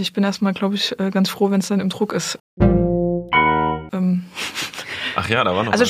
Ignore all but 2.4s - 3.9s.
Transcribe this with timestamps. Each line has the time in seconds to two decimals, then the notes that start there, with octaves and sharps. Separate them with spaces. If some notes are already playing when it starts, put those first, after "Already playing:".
2.60 A1 A#2 F3 G3
3.33 D#2 A#4 F#5 B5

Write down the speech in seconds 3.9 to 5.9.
Ähm. Ach ja, da war noch Also was.